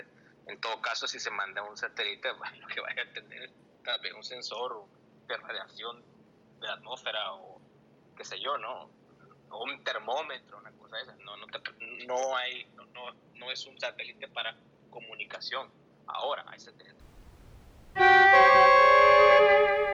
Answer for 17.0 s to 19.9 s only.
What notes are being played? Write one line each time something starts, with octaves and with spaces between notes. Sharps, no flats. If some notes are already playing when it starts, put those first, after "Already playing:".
F#4 G4 G5
C5 C#5 C#6
G#4 D5